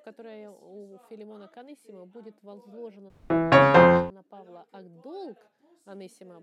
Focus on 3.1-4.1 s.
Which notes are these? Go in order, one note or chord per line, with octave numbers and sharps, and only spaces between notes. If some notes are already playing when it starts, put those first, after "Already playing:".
E3
C#3 C#5
F2 C5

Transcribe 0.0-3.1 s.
которая у Филимона к Анисиму, будет возложена